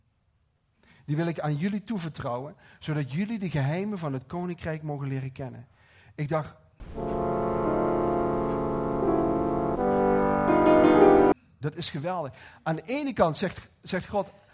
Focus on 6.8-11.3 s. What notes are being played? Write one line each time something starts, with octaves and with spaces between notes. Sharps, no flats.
F#2 C#3 F3 A3
D#4 F4
G4
E4 F#4
G2 D3 G3 B3
D#4 F4
D#4 F4
D#4 F4
G#4
F4 G4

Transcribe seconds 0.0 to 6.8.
Die wil ik aan jullie toevertrouwen, zodat jullie de geheimen van het koninkrijk mogen leren kennen. Ik dacht,